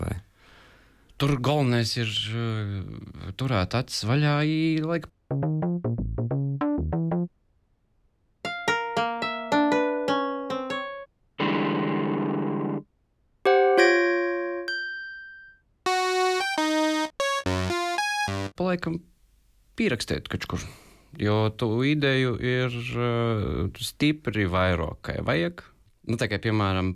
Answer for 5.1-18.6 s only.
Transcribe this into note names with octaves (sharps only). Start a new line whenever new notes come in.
C#3
D#3
F3
A#2
A1
A#2
C#3
D4
D#2
E3
F3
F5
A#4
A#3
E5
D4
B4
C#4
C4
C#5
D3 E3 G3 G#3
G4 C5 F#5
F4 C#5 G6 G#6 A#6 D7
G6
F#4
G5
D#4
C#5
F#2
F4
G#5
G2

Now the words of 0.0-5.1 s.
vai? Tur galvenais ir uh, turēt acis vaļā, laika